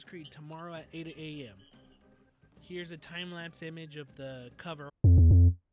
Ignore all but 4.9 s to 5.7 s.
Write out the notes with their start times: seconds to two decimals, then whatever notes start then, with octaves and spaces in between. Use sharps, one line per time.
5.04 F2
5.18 E2
5.31 F2